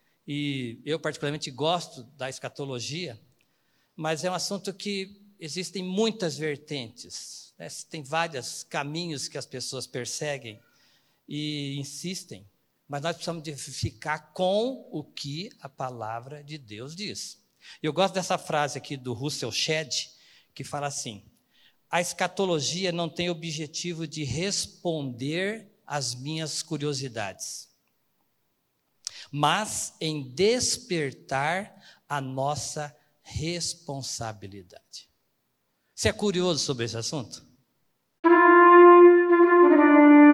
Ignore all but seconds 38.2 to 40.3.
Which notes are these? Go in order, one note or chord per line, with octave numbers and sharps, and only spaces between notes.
E4
F4
F4
F#4
F4
D4
D#4
D4